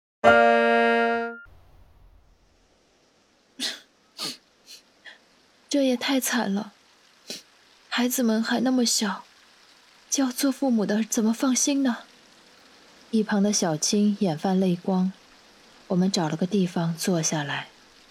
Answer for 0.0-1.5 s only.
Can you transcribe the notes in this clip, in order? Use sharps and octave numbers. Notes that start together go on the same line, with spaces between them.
A#3 D5 F5 F6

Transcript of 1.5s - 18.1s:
这也太惨了，孩子们还那么小，叫做父母的怎么放心呢？一旁的小青眼泛泪光。我们找了个地方坐下来，